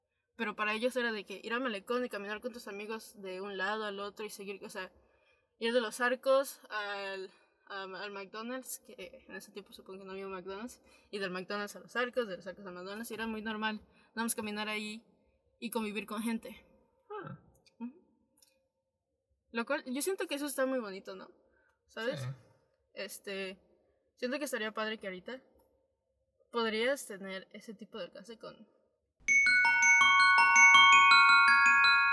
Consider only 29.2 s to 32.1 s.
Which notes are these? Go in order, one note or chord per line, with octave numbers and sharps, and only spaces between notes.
C#7
F#6
A#5
C#7
C#6
F#6
A#5
C#7
C#6
D#7
F6
F6
G#6
D#7
F6